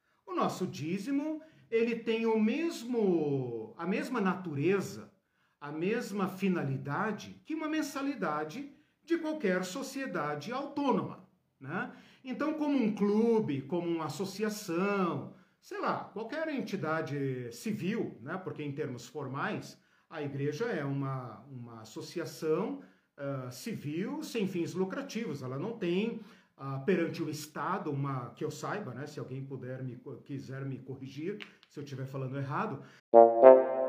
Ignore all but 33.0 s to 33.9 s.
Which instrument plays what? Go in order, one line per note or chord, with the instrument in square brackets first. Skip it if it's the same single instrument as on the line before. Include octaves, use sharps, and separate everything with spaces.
[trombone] A#2
C3